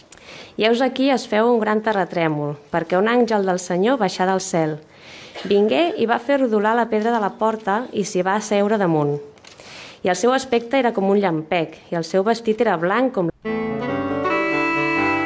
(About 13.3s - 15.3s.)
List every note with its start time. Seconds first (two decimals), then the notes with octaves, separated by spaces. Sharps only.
13.42 E2 A3
13.64 C#3
13.81 B3
13.86 G2 C#4
14.07 D3
14.24 F#4
14.29 G3 E4
14.51 D3
14.73 D3
14.96 G2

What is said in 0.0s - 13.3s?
I heus aquí es feu un gran terratrèmol, perquè un àngel del Senyor baixà del cel. Vingué i va fer rodolar la pedra de la porta i s'hi va asseure damunt i el seu aspecte era com un llampec, i el seu vestit era blanc com